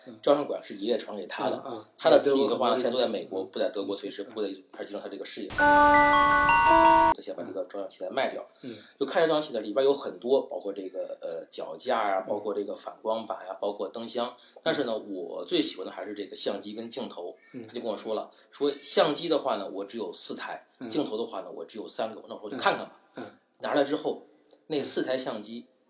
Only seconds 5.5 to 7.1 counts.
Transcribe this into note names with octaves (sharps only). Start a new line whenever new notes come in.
D4 F#6
D6
B6
C#6
F#6
A#5
E4 A#5
A#5